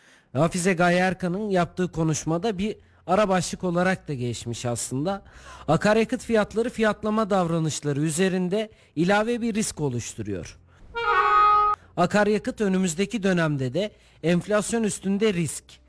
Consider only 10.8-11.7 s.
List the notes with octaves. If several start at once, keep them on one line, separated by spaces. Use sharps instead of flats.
A#4
G#4
F#4
G#4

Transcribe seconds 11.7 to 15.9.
Akaryakıt önümüzdeki dönemde de enflasyon üstünde risk.